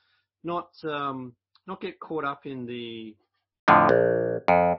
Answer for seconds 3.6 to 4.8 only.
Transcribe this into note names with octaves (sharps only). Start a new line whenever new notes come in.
F2 A2 D3 F3
A#1
F2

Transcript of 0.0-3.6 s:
not get caught up in the